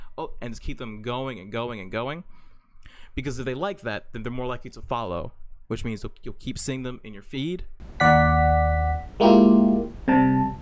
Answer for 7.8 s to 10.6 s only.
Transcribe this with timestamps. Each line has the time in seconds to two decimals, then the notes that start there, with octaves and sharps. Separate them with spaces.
8.00 D#2 D5 F#5 B6
9.20 G#3 A#3 E4 F4 G4
10.08 C3 G3 A5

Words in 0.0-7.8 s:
Oh, and just keep them going and going and going. Because if they like that, then they're more likely to follow, which means you'll, you'll keep seeing them in your feed